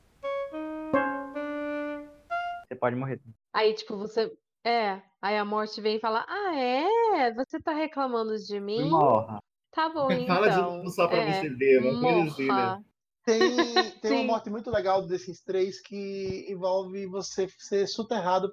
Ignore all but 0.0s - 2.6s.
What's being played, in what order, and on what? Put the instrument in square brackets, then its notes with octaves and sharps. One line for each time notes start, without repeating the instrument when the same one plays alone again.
[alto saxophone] C#5
D#4
[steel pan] C#4 C5 C#5
[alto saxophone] D4
F5